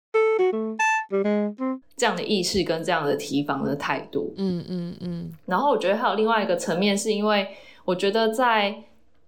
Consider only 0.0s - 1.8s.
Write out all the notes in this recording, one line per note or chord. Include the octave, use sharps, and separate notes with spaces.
A4
F#4
A3
A5
G3
G#3
C4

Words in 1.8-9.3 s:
这样的意识跟这样的提防的态度，嗯嗯嗯。然后我觉得还有另外一个层面，是因为我觉得在。